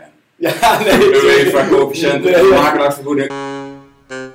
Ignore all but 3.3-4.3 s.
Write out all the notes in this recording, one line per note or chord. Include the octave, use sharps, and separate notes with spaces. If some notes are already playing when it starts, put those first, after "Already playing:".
Already playing: C#3
C3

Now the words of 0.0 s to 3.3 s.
en Ja, nee. UEFA, coëfficiënten, Nee, makelaarsvergoeding.